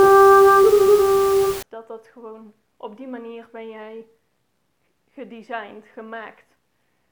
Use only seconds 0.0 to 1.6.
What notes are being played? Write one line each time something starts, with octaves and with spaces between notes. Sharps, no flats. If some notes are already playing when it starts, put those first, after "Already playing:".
Already playing: G4
A4
G#4
G4
G#4
G4